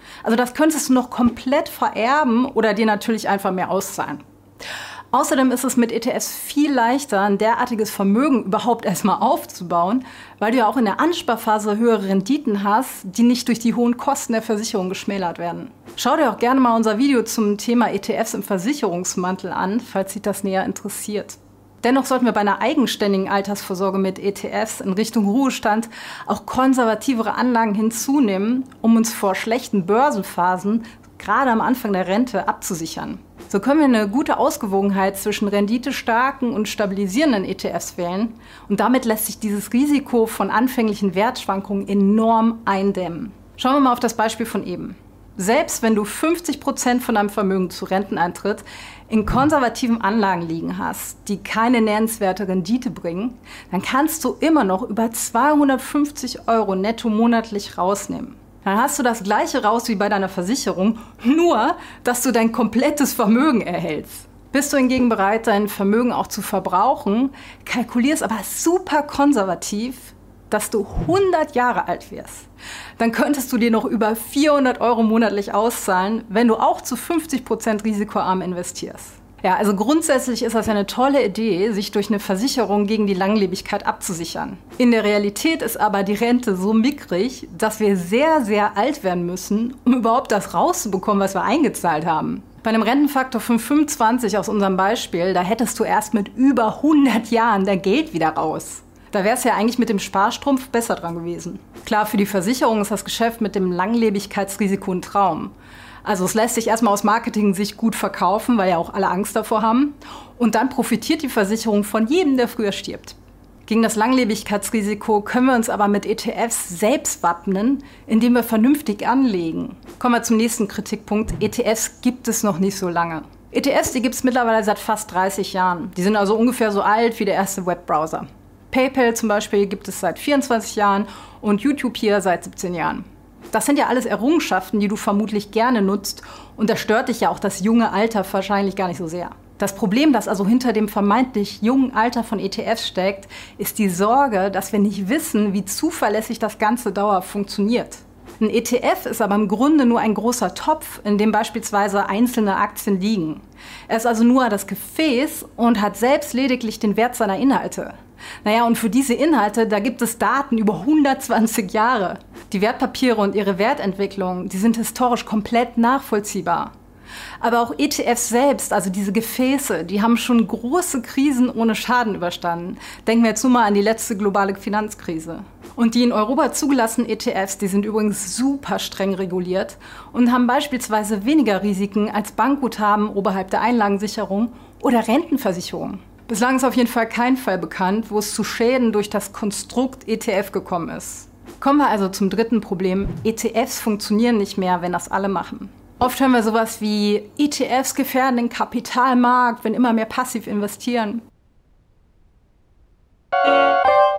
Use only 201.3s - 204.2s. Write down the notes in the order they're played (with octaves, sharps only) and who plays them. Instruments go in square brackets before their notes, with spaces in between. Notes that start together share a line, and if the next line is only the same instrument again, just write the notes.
[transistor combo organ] C#5 F5 F#5
[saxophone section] A#2 C#4
[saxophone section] C5 [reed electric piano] D5 G5